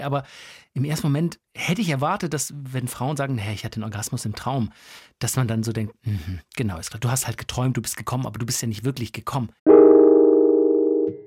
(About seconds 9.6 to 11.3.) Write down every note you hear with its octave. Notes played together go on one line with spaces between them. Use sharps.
D#4 E4 G4 G#4 A#4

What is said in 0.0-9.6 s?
Aber im ersten Moment hätte ich erwartet, dass wenn Frauen sagen, hey, ich hatte einen Orgasmus im Traum, dass man dann so denkt, mhm, genau, ist klar, du hast halt geträumt, du bist gekommen, aber du bist ja nicht wirklich gekommen.